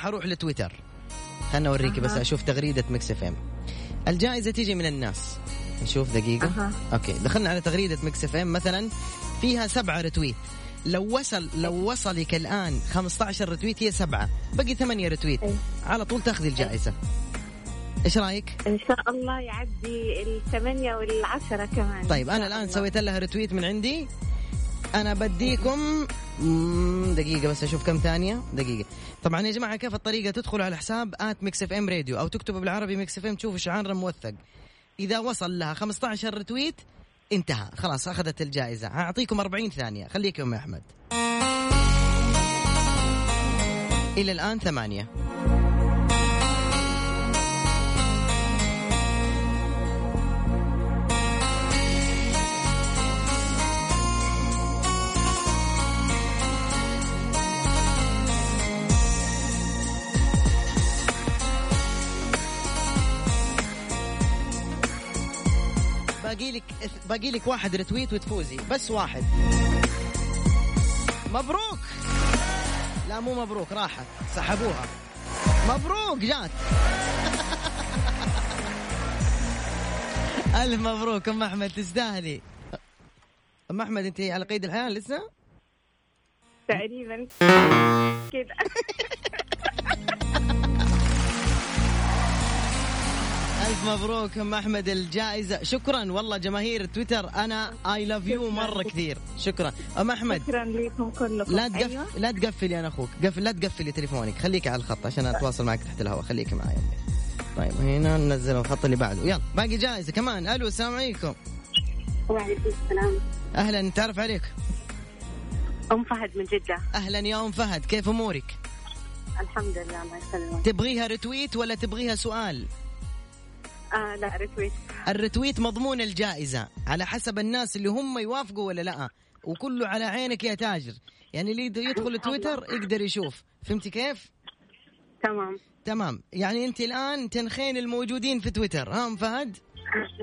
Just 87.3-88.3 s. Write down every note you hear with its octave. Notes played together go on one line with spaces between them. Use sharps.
F3
F#3
F2
D#3
A#2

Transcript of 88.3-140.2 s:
كده. ألف مبروك أم أحمد الجائزة. شكرا. والله جماهير تويتر أنا I love you مرة كثير. شكرا. أم أحمد. شكرا لكم كلكم. لا تقف... أيوة. لا تقفلي أنا أخوك. قفل لا تقفلي تليفونك. خليكي على الخط عشان أتواصل معك تحت الهواء. خليكي معي. طيب هنا ننزل الخط اللي بعده. يلا باقي جائزة. كمان. ألو السلام عليكم. وعليكم السلام. أهلا. نتعرف عليك. أم فهد من جدة. أهلا يا أم فهد. كيف أمورك؟ الحمد لله الله يسلمك. تبغيها رتويت ولا تبغيها سؤال؟ آه لا رتويت الرتويت مضمون الجائزة على حسب الناس اللي هم يوافقوا ولا لا. وكله على عينك يا تاجر. يعني اللي يدخل تويتر يقدر يشوف. فهمتي كيف؟ تمام. تمام. يعني أنت الآن تنخين الموجودين في تويتر ها أم فهد؟